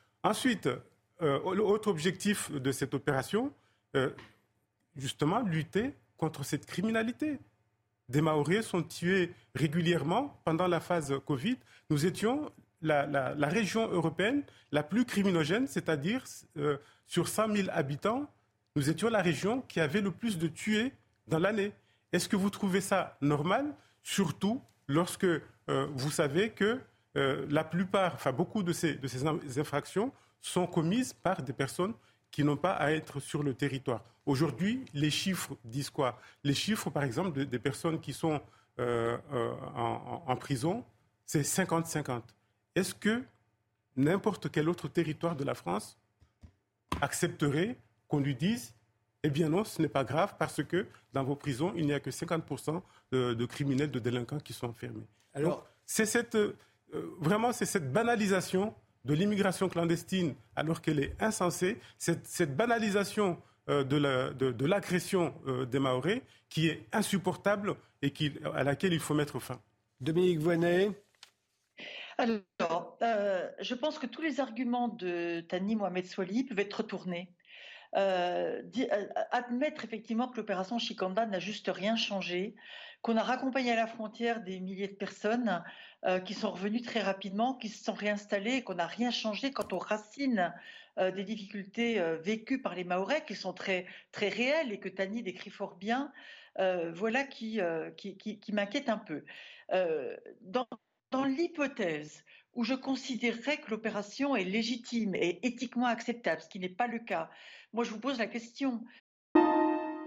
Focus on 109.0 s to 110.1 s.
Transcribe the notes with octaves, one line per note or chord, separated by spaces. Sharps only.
D#4 F4 D#5 A5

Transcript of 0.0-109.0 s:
Ensuite, euh, l'autre objectif de cette opération, euh, justement, lutter contre cette criminalité. Des Maoris sont tués régulièrement pendant la phase Covid. Nous étions la, région européenne la plus criminogène, c'est-à-dire euh, sur 100 000 habitants, nous étions la région qui avait le plus de tués dans l'année. Est-ce que vous trouvez ça normal, surtout lorsque euh, vous savez que euh, la plupart, enfin beaucoup de ces, de ces infractions sont commises par des personnes qui n'ont pas à être sur le territoire. Aujourd'hui, les chiffres disent quoi? Les chiffres, par exemple, des personnes qui sont en, en prison, c'est 50-50 est-ce que n'importe quel autre territoire de la France accepterait qu'on lui dise eh bien non, ce n'est pas grave parce que dans vos prisons, il n'y a que 50% de, criminels, de délinquants qui sont enfermés. Alors, c'est cette, euh, vraiment, c'est cette banalisation de l'immigration clandestine alors qu'elle est insensée, cette, banalisation euh, de l'agression euh, des Maoris qui est insupportable et à laquelle il faut mettre fin. Dominique Voinet alors, euh, je pense que tous les arguments de Tani Mohamed Swali peuvent être retournés. Euh, euh, admettre effectivement que l'opération Chikanda n'a juste rien changé, qu'on a raccompagné à la frontière des milliers de personnes qui sont revenues très rapidement, qui se sont réinstallées, qu'on n'a rien changé quant aux racines des difficultés vécues par les Maorais, qui sont très, très réelles et que Tani décrit fort bien. voilà qui, qui, qui, qui m'inquiète un peu. Dans l'hypothèse où je considérerais que l'opération est légitime et éthiquement acceptable, ce qui n'est pas le cas. Moi, je vous pose la question